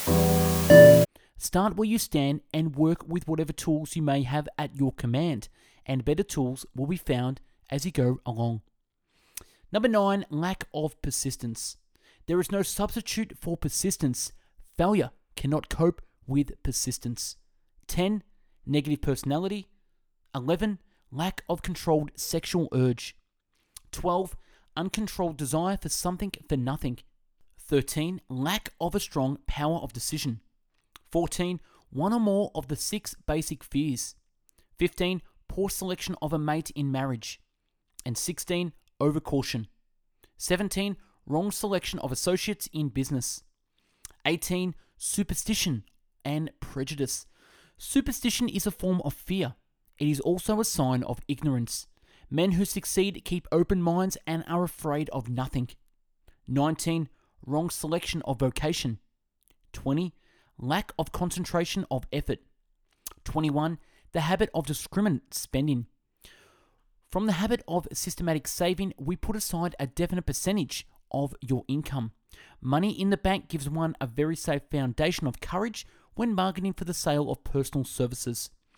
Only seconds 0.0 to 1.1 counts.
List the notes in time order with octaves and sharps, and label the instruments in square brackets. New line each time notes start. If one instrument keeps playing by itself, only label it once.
[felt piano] E2 E3 G3
[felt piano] A#2 C#3 E3 [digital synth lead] D5